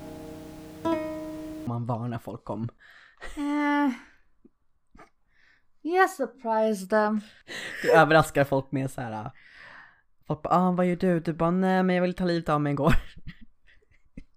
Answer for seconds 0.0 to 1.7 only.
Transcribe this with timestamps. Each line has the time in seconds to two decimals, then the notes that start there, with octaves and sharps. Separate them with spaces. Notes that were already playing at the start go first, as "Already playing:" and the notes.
Already playing: F#2 D#3 A#3
0.85 E4
0.92 D#4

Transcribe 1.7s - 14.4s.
man varna folk om. Eh. Jag surprise them. Du överraskar folk med så här. Folk bara, ah, vad gör du? Du bara, nej men jag vill ta livet av mig igår.